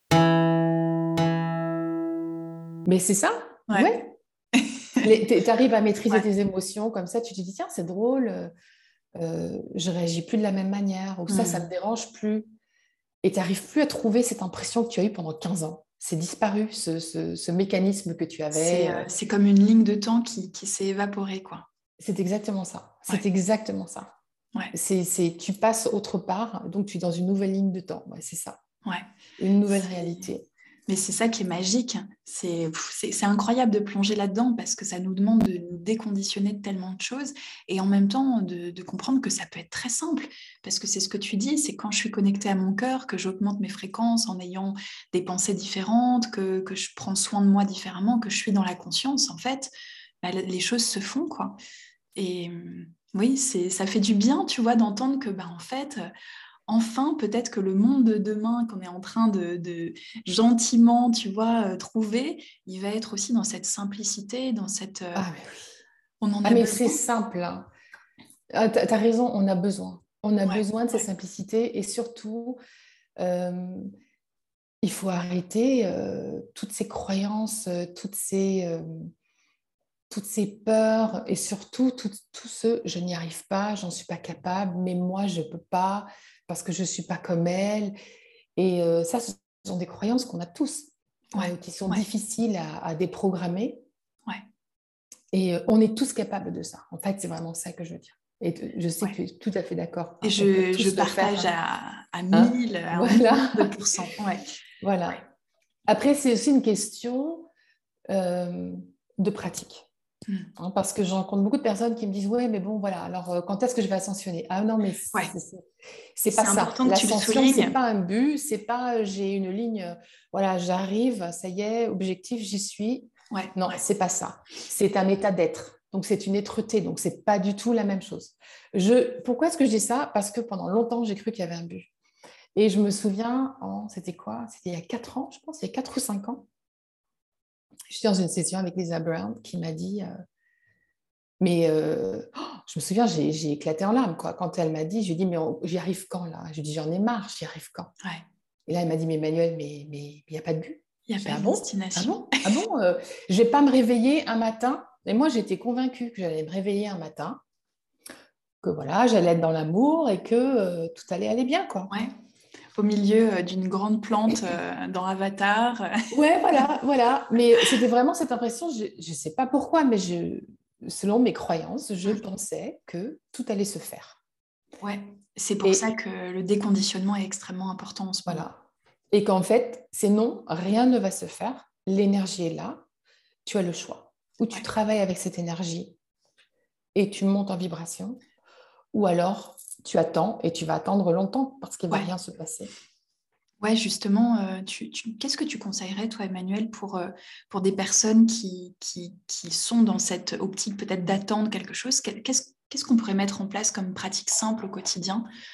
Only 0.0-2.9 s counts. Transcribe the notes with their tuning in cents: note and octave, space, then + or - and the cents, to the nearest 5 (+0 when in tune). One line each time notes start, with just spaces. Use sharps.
E3 +0
E3 +5